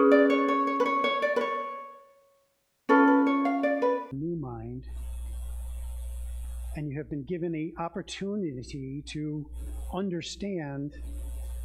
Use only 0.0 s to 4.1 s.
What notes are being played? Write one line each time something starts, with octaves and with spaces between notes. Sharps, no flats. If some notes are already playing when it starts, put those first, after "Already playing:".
Already playing: C#4 G#4 B4
D5
C#5
C#5
C#5
B4
C#5
C#5
D5
B4
C#5
C#4 F4 A4 B4
B4
C#5
F5
D5
B4